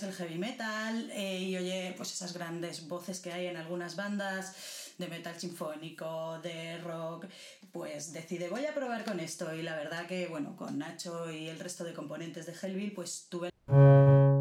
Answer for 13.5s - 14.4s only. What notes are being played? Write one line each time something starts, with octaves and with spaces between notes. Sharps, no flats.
C#3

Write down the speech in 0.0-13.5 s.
el heavy metal eh, y oye pues esas grandes voces que hay en algunas bandas de metal sinfónico, de rock, pues decide voy a probar con esto y la verdad que bueno, con Nacho y el resto de componentes de Hellville pues tuve